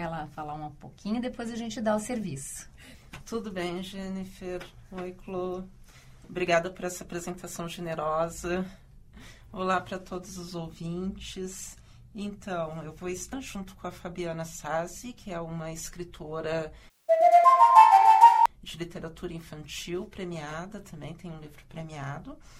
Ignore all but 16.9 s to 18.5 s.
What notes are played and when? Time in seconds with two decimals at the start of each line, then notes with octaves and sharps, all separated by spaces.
17.09 E5
17.22 F5
17.32 F5
17.45 C6
17.60 A#5
17.76 A5
17.92 G5
18.06 A5
18.21 A#5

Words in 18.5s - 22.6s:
de literatura infantil premiada, também tem um livro premiado.